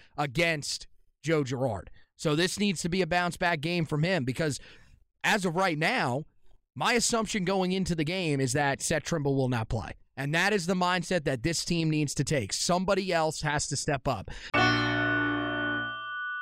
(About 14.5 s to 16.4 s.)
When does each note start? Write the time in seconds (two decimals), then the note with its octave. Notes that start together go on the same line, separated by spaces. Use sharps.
14.54 A#1 D4 F#4 D6 F#6 C#7 E7 G7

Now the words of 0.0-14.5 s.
against Joe Girard. So this needs to be a bounce back game from him because as of right now, my assumption going into the game is that Seth Trimble will not play. And that is the mindset that this team needs to take. Somebody else has to step up.